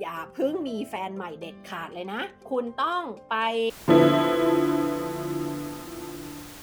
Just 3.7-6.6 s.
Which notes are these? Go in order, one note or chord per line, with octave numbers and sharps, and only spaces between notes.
D3 F3 B3 E4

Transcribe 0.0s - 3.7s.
อย่าเพิ่งมีแฟนใหม่เด็ดขาดเลยนะ คุณต้องไป